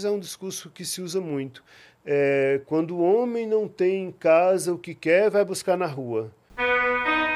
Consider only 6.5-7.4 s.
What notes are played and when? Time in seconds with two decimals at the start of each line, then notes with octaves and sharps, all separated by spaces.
6.58 B3
7.05 D#4